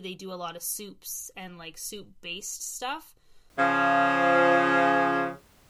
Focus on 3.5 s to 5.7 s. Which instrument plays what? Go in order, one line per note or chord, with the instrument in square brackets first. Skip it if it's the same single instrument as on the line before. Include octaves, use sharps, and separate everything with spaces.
[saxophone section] C#3 F3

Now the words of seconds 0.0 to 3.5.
They do a lot of soups and like soup based stuff.